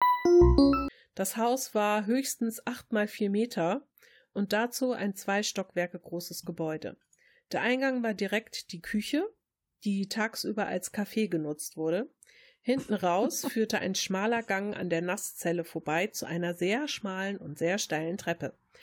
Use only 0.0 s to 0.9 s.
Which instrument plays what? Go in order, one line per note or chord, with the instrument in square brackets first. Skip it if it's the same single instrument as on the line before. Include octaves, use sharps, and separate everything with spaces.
[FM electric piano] B5
F4
B1
C#4
E6